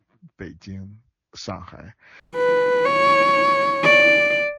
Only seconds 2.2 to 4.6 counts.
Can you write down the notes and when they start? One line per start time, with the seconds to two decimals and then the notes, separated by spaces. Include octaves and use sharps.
2.36 B4
2.85 C#5
3.84 D5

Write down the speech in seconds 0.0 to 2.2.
北京。上海，